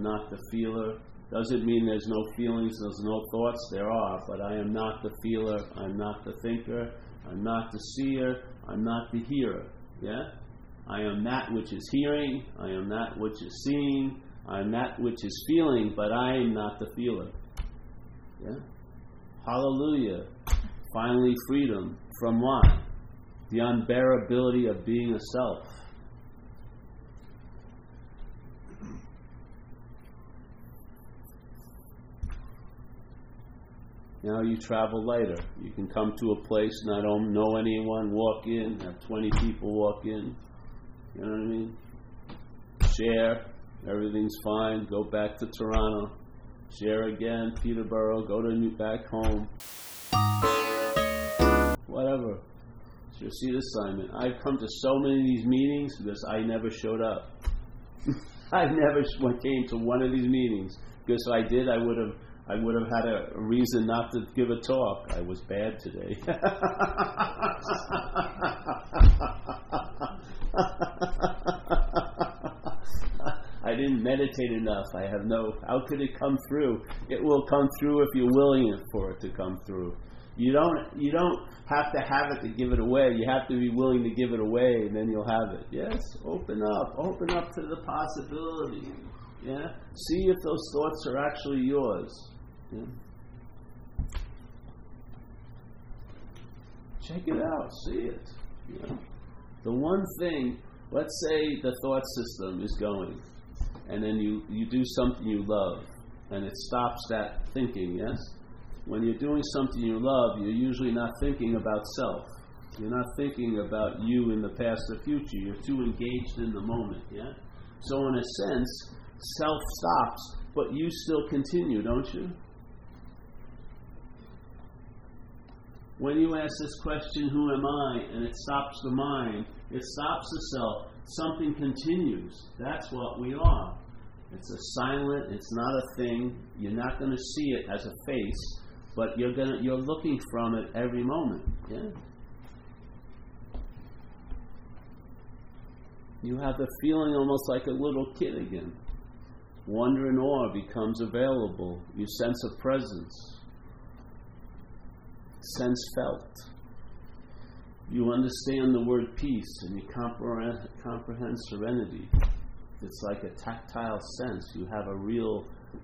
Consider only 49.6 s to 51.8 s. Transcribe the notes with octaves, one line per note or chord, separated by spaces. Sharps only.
G#2 F#5 A#5 D6 D#6
A2 B3 C#4 D4 A4 C6 E6
D2 C#5 D#5
C#2 B3 D4 E4 F4 G#4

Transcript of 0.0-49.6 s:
not the feeler. Doesn't mean there's no feelings, there's no thoughts. There are, but I am not the feeler. I'm not the thinker. I'm not the seer. I'm not the hearer. Yeah? I am that which is hearing. I am that which is seeing. I am that which is feeling, but I am not the feeler. Yeah? Hallelujah. Finally, freedom. From what? The unbearability of being a self. Now you travel later. You can come to a place, not know anyone, walk in, have 20 people walk in. You know what I mean? Share, everything's fine, go back to Toronto. Share again, Peterborough, go to New, back home,